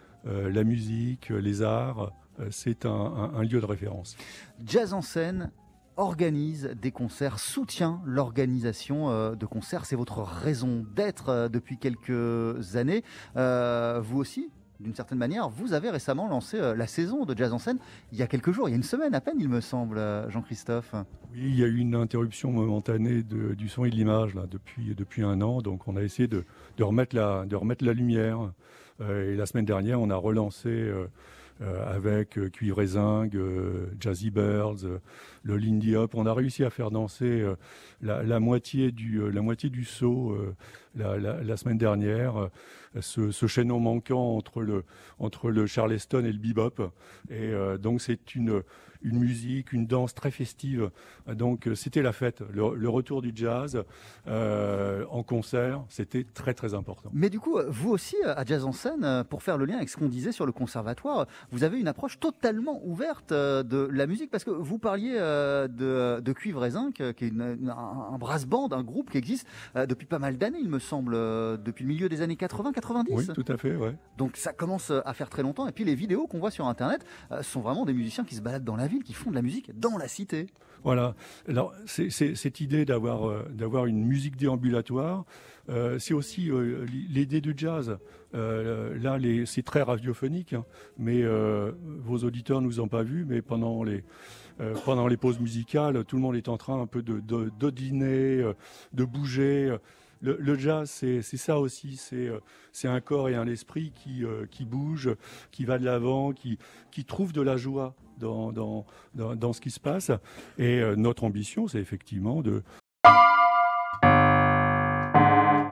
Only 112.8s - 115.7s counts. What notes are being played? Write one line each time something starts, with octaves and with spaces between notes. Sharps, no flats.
F5 B5 D6
G1
G#2 D3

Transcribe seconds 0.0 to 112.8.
la musique, les arts. c'est un, un lieu de référence. Jazz en scène, organise des concerts, soutient l'organisation euh, de concerts. C'est votre raison d'être euh, depuis quelques années. Euh, vous aussi, d'une certaine manière, vous avez récemment lancé la saison de Jazz en scène il y a quelques jours, il y a une semaine à peine, il me semble, Jean-Christophe. Oui, il y a eu une interruption momentanée du son et de l'image depuis un an, donc on a essayé de, remettre la lumière. et la semaine dernière, on a relancé. Avec euh, Cuivre et Zinc, euh, Jazzy Birds, le Lindy Hop. On a réussi à faire danser la, la, moitié du la moitié du saut la, la, la, semaine dernière. Ce, ce, chaînon manquant entre le entre le Charleston et le bebop. Et donc c'est une une musique, une danse très festive. Donc c'était la fête, le, le, retour du jazz euh, en concert, c'était très très important. Mais du coup, vous aussi à Jazz en scène, pour faire le lien avec ce qu'on disait sur le conservatoire, vous avez une approche totalement ouverte euh, de la musique parce que vous parliez euh, de, de Cuivre et Zinc, qui est une, un, un brass band, un groupe qui existe depuis pas mal d'années, il me semble, depuis le milieu des années 80-90. Oui, tout à fait, ouais. Donc ça commence à faire très longtemps. Et puis les vidéos qu'on voit sur Internet sont vraiment des musiciens qui se baladent dans la ville, qui font de la musique dans la cité. Voilà. Alors c'est cette idée d'avoir d'avoir une musique déambulatoire, c'est aussi l'idée du jazz. là, c'est très radiophonique, hein, mais euh, vos auditeurs nous ont pas vus, mais pendant les euh, pendant les pauses musicales, tout le monde est en train un peu de de, dîner, euh, de bouger. Le, le jazz, c'est ça aussi. C'est c'est un corps et un esprit qui qui bouge, qui va de l'avant, qui qui trouve de la joie dans, dans, dans, ce qui se passe. Et euh, notre ambition, c'est effectivement de,